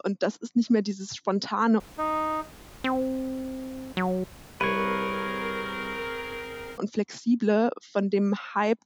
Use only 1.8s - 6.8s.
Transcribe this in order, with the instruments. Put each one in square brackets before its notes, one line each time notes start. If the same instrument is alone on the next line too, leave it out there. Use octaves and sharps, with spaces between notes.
[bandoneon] D#4
[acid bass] C4
F#3
[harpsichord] C2 [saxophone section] C4 G#4 A#4 [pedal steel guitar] B4 C#5